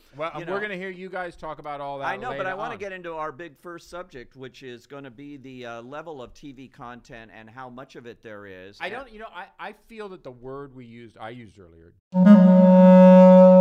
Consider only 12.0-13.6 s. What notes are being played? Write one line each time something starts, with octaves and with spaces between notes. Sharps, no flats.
F#3
G#3
F#3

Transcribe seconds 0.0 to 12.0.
Well, You we're going to hear you guys talk about all that. I know, but I want to get into our big first subject, which is going to be the uh, level of TV content and how much of it there is. I don't, you know, I, I feel that the word we used, I used earlier,